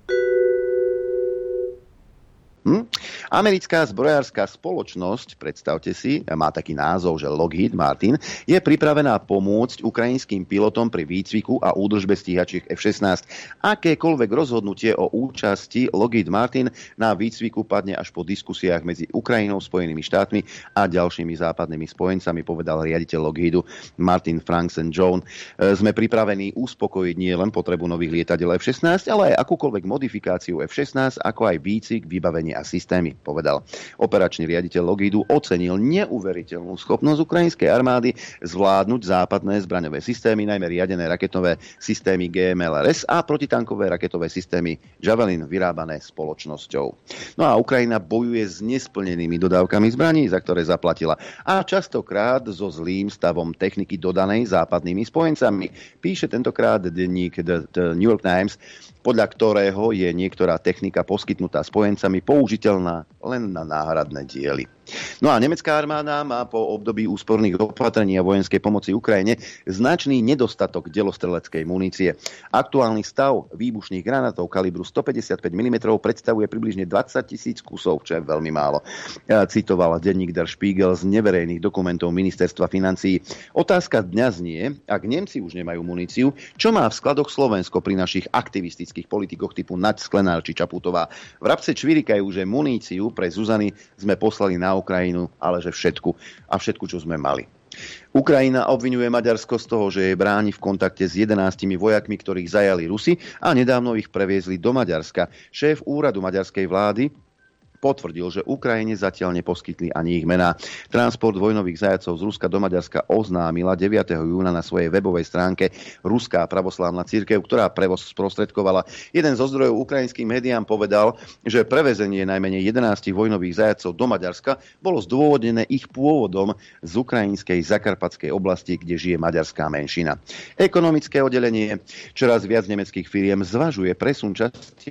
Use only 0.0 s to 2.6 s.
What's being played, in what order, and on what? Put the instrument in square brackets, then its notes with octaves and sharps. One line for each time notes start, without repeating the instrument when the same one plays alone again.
[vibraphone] F#4 G4 B4